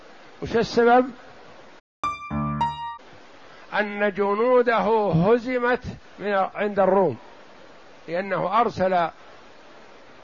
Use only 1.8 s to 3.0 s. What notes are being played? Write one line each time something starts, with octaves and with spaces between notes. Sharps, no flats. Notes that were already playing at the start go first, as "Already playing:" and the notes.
D6
D2
A#5